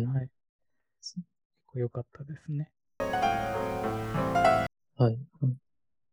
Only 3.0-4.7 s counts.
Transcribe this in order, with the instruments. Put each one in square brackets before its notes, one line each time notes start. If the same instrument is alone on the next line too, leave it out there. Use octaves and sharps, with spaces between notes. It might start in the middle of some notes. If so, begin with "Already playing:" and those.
Already playing: [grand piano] A2 F#3 A3 C4 C#5 D#5
F#5
A2 F5 G5
F#3 A3 C4
A2
E3 G3 C4
F5
A2 E5 F#5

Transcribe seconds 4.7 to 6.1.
はい。